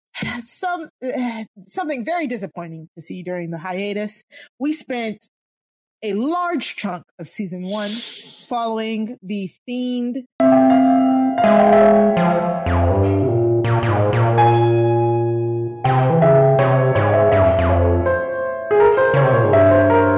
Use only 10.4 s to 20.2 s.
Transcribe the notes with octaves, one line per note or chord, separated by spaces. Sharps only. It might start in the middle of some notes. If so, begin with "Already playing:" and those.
Already playing: C4 E5 F5
G5
F5
F5
G#3 E5
G5
F5
E5
C#5
F3
F2
G2
C3
A#2
A#2
A#2
G#2
A#2
G#5
C3 G5
E3
C#3 E5
C3 C#5
G#2 C#5
E5
G2 E5
F2
F2
C#5
C5
G#4
A#4
C5
C#3 C#5
C3
A#2 C#5
G#2
G2 E5
C5
A#4